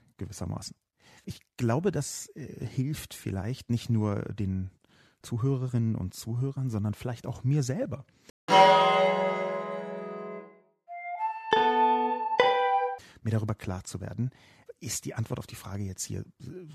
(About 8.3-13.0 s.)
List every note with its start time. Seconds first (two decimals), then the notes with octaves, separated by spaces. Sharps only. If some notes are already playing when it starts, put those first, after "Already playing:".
8.48 E3 F#3 G#3
10.88 F5
11.17 A5
11.53 B3 A4
12.40 B4 G5 B5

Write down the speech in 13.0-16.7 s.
mir darüber klar zu werden, ist die Antwort auf die Frage jetzt hier äh,